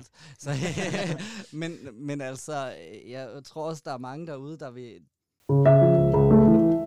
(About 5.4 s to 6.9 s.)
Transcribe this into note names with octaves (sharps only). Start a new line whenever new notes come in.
C#3
C#3 E5
F3
C#2
C#2
A3
E3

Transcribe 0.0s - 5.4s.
altså, så, men, men altså, øh, jeg tror også, der er mange derude, der, vil,